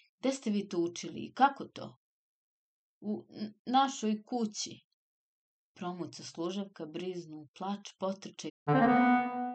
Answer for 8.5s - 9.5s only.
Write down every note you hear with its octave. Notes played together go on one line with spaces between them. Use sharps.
D3
C4
A#3
B3